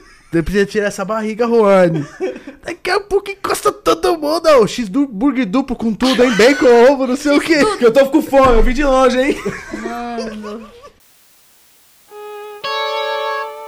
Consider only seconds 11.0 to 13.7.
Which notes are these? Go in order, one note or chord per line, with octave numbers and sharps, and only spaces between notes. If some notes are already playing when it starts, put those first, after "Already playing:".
G#4
A4 C#5 D5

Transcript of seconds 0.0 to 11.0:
Você precisa tirar essa barriga, Juani. Daqui a pouco encosta todo mundo, ó. X du- burger duplo com tudo, hein? Bacon, ovo, não sei o quê. Porque eu tô com fome, eu vim de longe, hein? Mano.